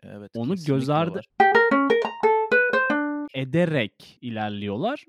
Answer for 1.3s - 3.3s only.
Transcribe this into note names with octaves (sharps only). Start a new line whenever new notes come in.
G4
A#4
C#4
A#4
A#5
A4
B4
C5
D4